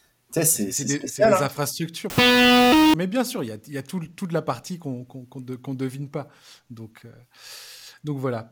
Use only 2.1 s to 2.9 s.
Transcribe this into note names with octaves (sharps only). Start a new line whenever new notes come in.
B3
D#4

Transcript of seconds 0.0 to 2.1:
c'est des, hein. infrastructures.